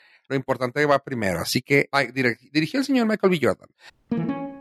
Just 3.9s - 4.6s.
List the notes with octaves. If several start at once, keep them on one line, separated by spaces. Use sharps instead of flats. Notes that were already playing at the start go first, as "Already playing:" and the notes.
A#3
E3
A3
C#4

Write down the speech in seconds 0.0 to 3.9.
Lo importante va primero. Así que dirigió el señor Michael B. Jordan.